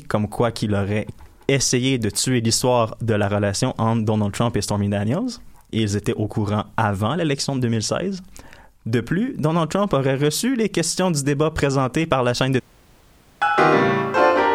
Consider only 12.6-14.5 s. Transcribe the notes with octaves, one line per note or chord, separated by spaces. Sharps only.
G#5 E6 F#6
D#3 B3 F4 G4 D#5
A2 C#3 G3
D4 F4 F#4 A4 C5
D4 G4 A#4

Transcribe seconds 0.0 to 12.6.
comme quoi qu'il aurait essayé de tuer l'histoire de la relation entre Donald Trump et Stormy Daniels. Ils étaient au courant avant l'élection de 2016. De plus, Donald Trump aurait reçu les questions du débat présentées par la chaîne de